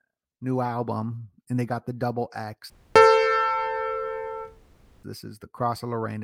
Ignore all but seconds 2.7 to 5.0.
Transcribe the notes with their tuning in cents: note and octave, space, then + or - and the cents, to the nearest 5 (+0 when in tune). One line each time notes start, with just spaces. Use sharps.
A4 +20 C5 -5